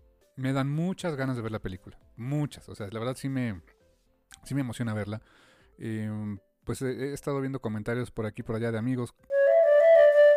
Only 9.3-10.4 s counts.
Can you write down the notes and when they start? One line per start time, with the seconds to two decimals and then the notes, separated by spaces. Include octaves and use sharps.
9.31 C#5
9.47 E5
9.63 D5
9.80 E5
9.95 D5
10.13 D5